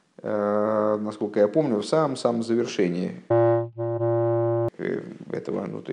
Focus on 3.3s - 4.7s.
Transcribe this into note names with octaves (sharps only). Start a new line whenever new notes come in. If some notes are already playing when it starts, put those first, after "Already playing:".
Already playing: A#2
A#2
A#2